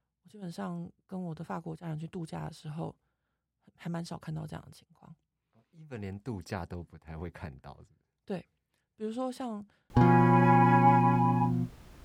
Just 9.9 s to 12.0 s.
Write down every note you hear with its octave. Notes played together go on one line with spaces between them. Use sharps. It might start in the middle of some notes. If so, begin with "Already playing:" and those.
B2 F3 C#4 G#5 B5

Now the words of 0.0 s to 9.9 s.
我基本上跟我的法国家人去度假的时候，还蛮少看到这样的情况。Even 连度假都不太会看到，是不是？比如说像，